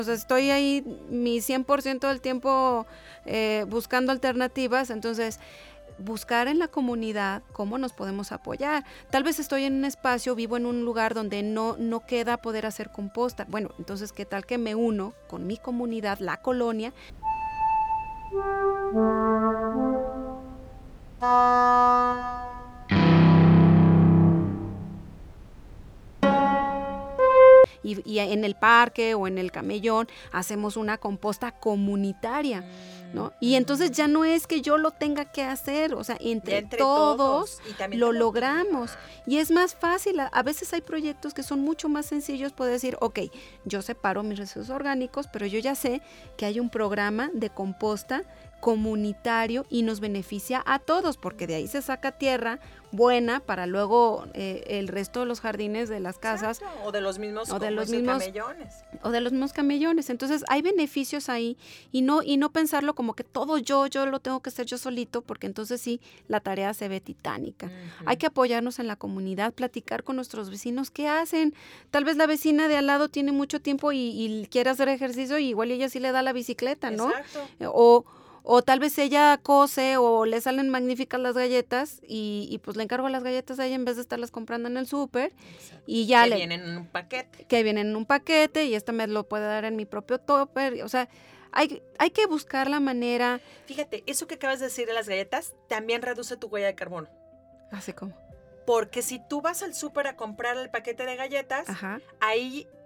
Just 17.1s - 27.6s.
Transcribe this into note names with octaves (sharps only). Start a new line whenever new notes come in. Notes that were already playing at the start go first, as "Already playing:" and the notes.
A5
G4
A3
C4
B3
G2 E3
C#4
C5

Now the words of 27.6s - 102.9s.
y, y en el parque o en el camellón hacemos una composta comunitaria? ¿No? Y entonces ya no es que yo lo tenga que hacer, o sea, entre, todos, lo logramos. Y es más fácil, a, a veces hay proyectos que son mucho más sencillos, puedo decir, ok, yo separo mis residuos orgánicos, pero yo ya sé que hay un programa de composta comunitario y nos beneficia a todos, porque de ahí se saca tierra buena para luego eh, el resto de los jardines de las casas Exacto, O de los mismos, O de los mismos- camellones. o de los mismos camellones. Entonces hay beneficios ahí y no, y no pensarlo como que todo yo, yo lo tengo que hacer yo solito, porque entonces sí, la tarea se ve titánica. Hay que apoyarnos en la comunidad, platicar con nuestros vecinos qué hacen. Tal vez la vecina de al lado tiene mucho tiempo y, y quiere hacer ejercicio y igual ella sí le da la bicicleta, ¿no? Exacto. O, o tal vez ella cose o le salen magníficas las galletas y, y pues le encargo las galletas a ella en vez de estarlas comprando en el súper y ya que le, vienen en un paquete. que vienen en un paquete y esta me lo puede dar en mi propio topper. O sea, hay, hay que buscar la manera, Fíjate, eso que acabas de decir de las galletas también reduce tu huella de carbono. así como, Porque si tú vas al súper a comprar el paquete de galletas, ajá, ahí